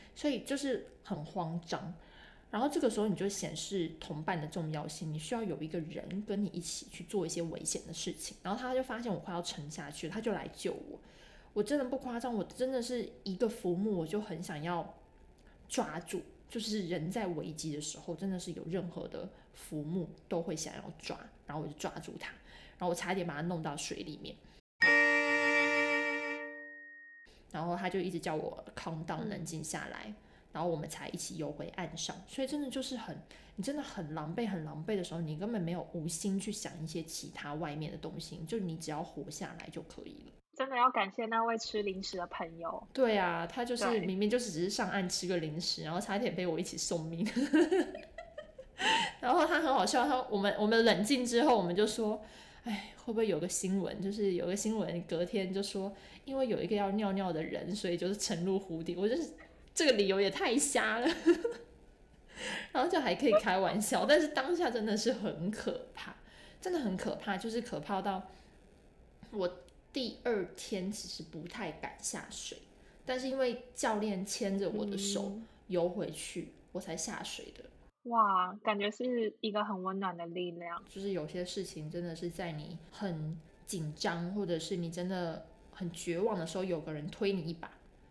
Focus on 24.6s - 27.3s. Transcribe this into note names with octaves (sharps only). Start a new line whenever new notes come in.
D4 A#4 A#6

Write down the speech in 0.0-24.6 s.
所以就是很慌张。然后这个时候你就显示同伴的重要性，你需要有一个人跟你一起去做一些危险的事情。然后他就发现我快要沉下去，他就来救我。我真的不夸张，我真的是一个浮木，我就很想要抓住。就是人在危机的时候，真的是有任何的浮木都会想要抓，然后我就抓住它，然后我差点把它弄到水里面，